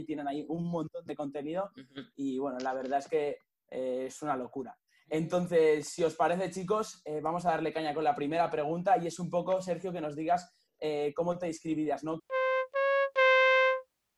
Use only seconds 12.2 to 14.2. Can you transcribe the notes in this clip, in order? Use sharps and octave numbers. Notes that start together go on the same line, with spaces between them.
C5
C#5
C5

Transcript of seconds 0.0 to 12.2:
y tienen ahí un montón de contenido. Y bueno, la verdad es que eh, es una locura. Entonces, si os parece, chicos, vamos a darle caña con la primera pregunta y es un poco, Sergio, que nos digas cómo te describirías, ¿no?